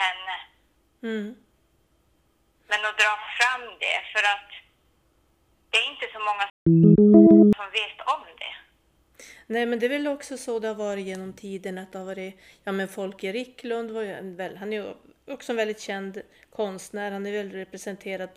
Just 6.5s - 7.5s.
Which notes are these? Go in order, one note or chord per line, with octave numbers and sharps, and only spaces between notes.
E3
G#3
G#3
E4
G#3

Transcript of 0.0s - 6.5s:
henne. Mm. Men att dra fram det för att det är inte så många